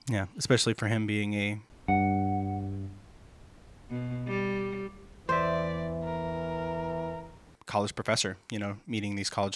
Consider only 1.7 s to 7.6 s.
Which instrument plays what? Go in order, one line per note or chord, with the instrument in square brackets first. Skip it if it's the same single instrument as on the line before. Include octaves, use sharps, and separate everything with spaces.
[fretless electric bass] G2 [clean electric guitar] F#5
[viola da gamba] B2
G3
[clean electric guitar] E2 E5 [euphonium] E3 [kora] C5 [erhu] D5
[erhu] A#4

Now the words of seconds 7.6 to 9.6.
college professor, you know, meeting these college